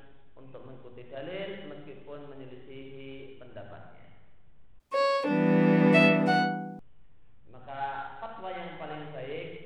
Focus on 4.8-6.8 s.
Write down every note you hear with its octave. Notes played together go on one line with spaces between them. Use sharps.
C#5
E3 G3 B3 D4
E5
F#5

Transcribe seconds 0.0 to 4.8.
untuk mengikuti dalil meskipun menyelisihi pendapatnya